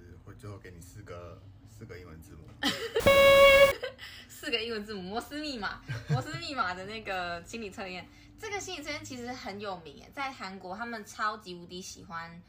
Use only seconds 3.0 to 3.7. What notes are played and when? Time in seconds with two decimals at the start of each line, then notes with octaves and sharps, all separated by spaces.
3.07 C#5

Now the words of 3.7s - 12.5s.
四个英文字母摩斯密码，摩斯密码的那个心理测验。这个心理测验其实很有名诶，在韩国他们超级无敌喜欢